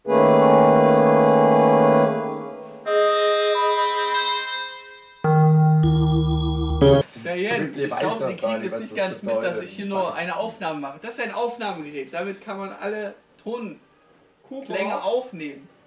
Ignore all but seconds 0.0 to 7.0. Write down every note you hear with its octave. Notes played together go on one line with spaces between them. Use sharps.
D#3 A3 A#3 C#4 G#4 B4
C4 G#4 D#5
B5
C5
D#3
D2 E4
C#3 G4 C#5